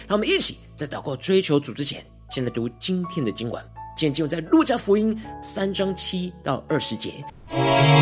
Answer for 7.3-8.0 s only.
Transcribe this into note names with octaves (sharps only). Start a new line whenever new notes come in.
C3 A#3 C#4 E4
C#3
D3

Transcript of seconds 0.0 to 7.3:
让我们一起在祷告追求主之前，先来读今天的经文。今天经文在路加福音三章七到二十节，